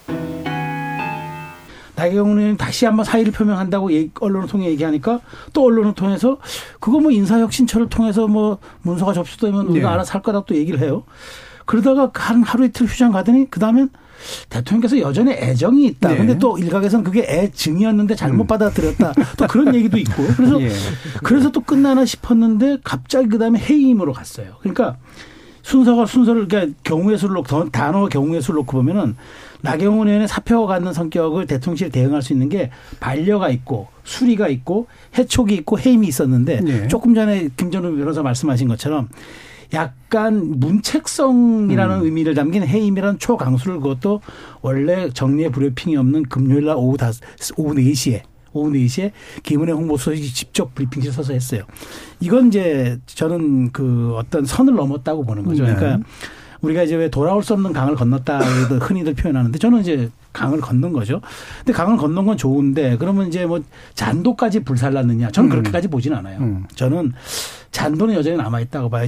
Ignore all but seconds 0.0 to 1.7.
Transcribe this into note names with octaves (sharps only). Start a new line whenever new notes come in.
F2 C3 E3 D#4
D#3 B3 C#4 F#4 F#5 G#5
F2 A5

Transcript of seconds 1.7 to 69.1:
나경원 의원이 다시 한번 사의를 표명한다고 언론을 통해 얘기하니까 또 언론을 통해서 그거 뭐 인사혁신처를 통해서 뭐 문서가 접수되면 우리가 네. 알아서 할 거라고 또 얘기를 해요. 그러다가 한 하루 이틀 휴장 가더니 그 다음엔 대통령께서 여전히 애정이 있다. 네. 근데 또 일각에서는 그게 애증이었는데 잘못 음. 받아들였다. 또 그런 얘기도 있고. 그래서 예. 그래서 또 끝나나 싶었는데 갑자기 그 다음에 해임으로 갔어요. 그러니까 순서가 순서를 그러니까 경우의 수를 놓고 단어 경우의 수를 놓고 보면은 나경원 의원의 사표가 갖는 성격을 대통령실에 대응할 수 있는 게 반려가 있고 수리가 있고 해촉이 있고 해임이 있었는데 네. 조금 전에 김전우 변호사 말씀하신 것처럼 약간 문책성이라는 음. 의미를 담긴 해임이라는 초강수를 그것도 원래 정리의 불협핑이 없는 금요일 날 오후 다 오후 4시에 오후 4시에 김은혜 홍보수석이 직접 브리핑실 서서 했어요. 이건 이제 저는 그 어떤 선을 넘었다고 보는 거죠. 네. 그러니까 우리가 이제 왜 돌아올 수 없는 강을 건넜다 흔히들 표현하는데 저는 이제 강을 건넌 거죠. 근데 강을 건넌 건 좋은데 그러면 이제 뭐 잔도까지 불살랐느냐? 저는 음. 그렇게까지 보진 않아요. 음. 저는 잔도는 여전히 남아 있다고 봐요.